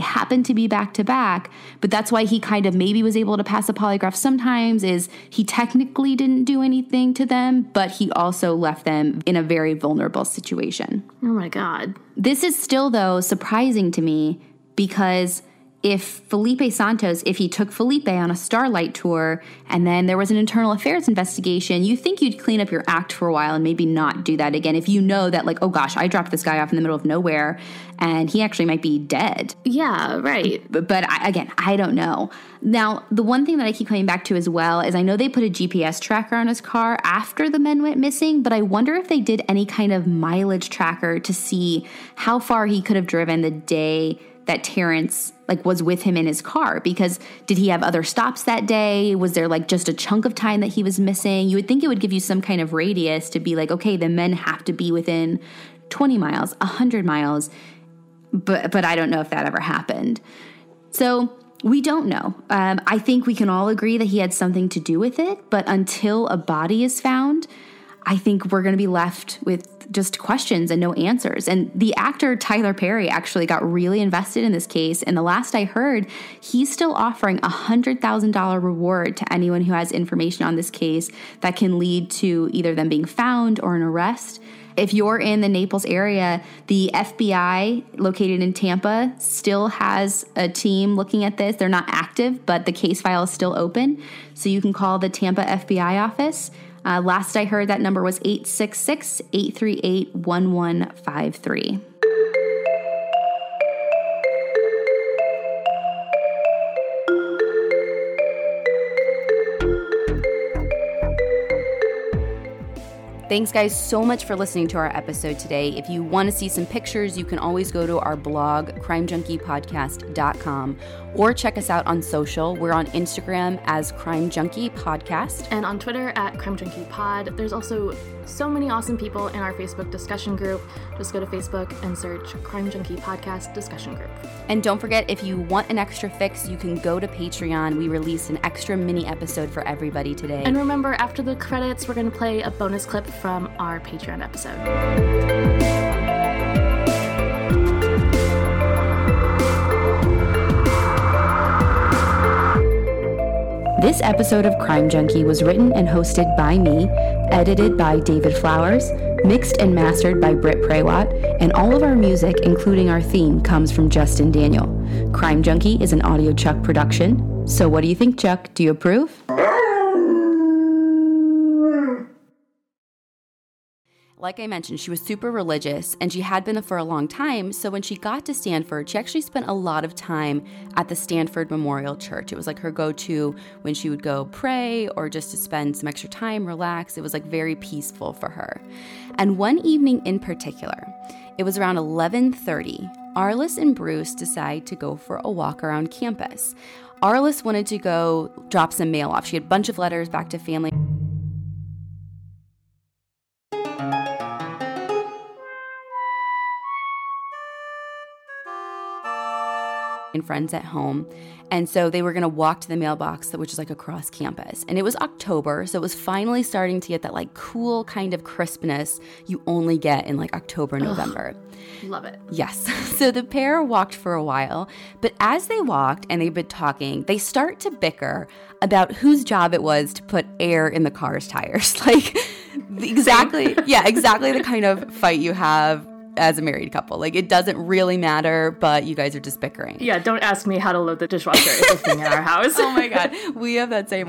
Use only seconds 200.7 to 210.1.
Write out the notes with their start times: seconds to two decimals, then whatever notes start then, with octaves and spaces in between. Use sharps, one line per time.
200.71 G1 D3 D#3
203.52 G#4
203.65 D4
203.79 C#3
203.92 G#5
204.06 C#5
204.20 A#2
204.40 E3
204.60 C4
204.76 F#4
204.89 G#4
205.37 C5
205.91 B5
206.63 C#6
207.32 D5
208.28 C#5
208.45 F4 G4
209.04 A#3 D5 A5 E6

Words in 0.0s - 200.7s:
happen to be back to back, but that's why he kind of maybe was able to pass a polygraph sometimes is he technically didn't do anything to them, but he also left them in a very vulnerable situation. Oh my god. This is still though surprising to me because if Felipe Santos, if he took Felipe on a Starlight tour and then there was an internal affairs investigation, you think you'd clean up your act for a while and maybe not do that again if you know that, like, oh gosh, I dropped this guy off in the middle of nowhere and he actually might be dead. Yeah, right. But, but I, again, I don't know. Now, the one thing that I keep coming back to as well is I know they put a GPS tracker on his car after the men went missing, but I wonder if they did any kind of mileage tracker to see how far he could have driven the day that Terrance like was with him in his car because did he have other stops that day? Was there like just a chunk of time that he was missing? You would think it would give you some kind of radius to be like, okay, the men have to be within 20 miles, 100 miles. But but I don't know if that ever happened. So we don't know. Um, I think we can all agree that he had something to do with it, but until a body is found, I think we're going to be left with just questions and no answers. And the actor Tyler Perry actually got really invested in this case. And the last I heard, he's still offering a $100,000 reward to anyone who has information on this case that can lead to either them being found or an arrest. If you're in the Naples area, the FBI located in Tampa still has a team looking at this. They're not active, but the case file is still open. So you can call the Tampa FBI office. Uh, last I heard, that number was 866 838 1153. Thanks, guys, so much for listening to our episode today. If you want to see some pictures, you can always go to our blog, crimejunkiepodcast.com, or check us out on social. We're on Instagram as Crime Junkie Podcast. And on Twitter at Crime Junkie Pod. There's also so many awesome people in our Facebook discussion group. Just go to Facebook and search Crime Junkie Podcast Discussion Group. And don't forget, if you want an extra fix, you can go to Patreon. We released an extra mini episode for everybody today. And remember, after the credits, we're going to play a bonus clip from our Patreon episode. This episode of Crime Junkie was written and hosted by me, edited by David Flowers, mixed and mastered by Britt Prawat, and all of our music, including our theme, comes from Justin Daniel. Crime Junkie is an Audio Chuck production. So, what do you think, Chuck? Do you approve? Like I mentioned, she was super religious and she had been for a long time. So when she got to Stanford, she actually spent a lot of time at the Stanford Memorial Church. It was like her go to when she would go pray or just to spend some extra time, relax. It was like very peaceful for her. And one evening in particular, it was around 11:30. Arlis and Bruce decide to go for a walk around campus. Arlis wanted to go drop some mail off. She had a bunch of letters back to family